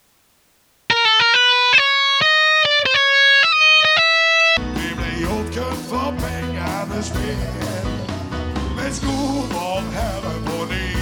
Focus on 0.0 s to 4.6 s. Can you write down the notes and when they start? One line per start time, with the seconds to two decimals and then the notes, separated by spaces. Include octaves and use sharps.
0.91 A#4
1.05 A4
1.20 A#4
1.34 B4
1.73 C5
1.78 C#5
2.22 D#5
2.65 D5
2.86 C5
2.94 C#5
3.43 E5
3.52 D#5
3.85 D#5
3.97 E5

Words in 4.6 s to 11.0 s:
det ble gjort kun for pengenes spill. Mens god vår Herre på ny